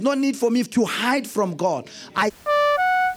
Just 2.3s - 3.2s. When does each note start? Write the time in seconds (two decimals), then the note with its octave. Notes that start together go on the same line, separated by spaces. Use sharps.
2.47 D5
2.78 F#5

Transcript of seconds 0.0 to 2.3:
no need for me to hide from god. I